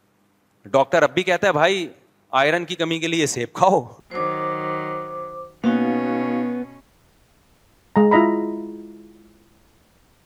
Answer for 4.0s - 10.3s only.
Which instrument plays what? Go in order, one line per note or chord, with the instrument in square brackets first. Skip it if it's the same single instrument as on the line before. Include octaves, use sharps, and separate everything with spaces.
[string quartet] D#3 F#3 [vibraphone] C5 D6
[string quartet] B2 C#4 [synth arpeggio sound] A#3 [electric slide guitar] B3 [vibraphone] D#4 F#4 F5
[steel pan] G#3 A#5
E4 F4 D#5 A#5 B5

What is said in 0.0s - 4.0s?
ڈاکٹر اب بھی کہتا ہے بھائی آئرن کی کمی کے لیے سیب کھاؤ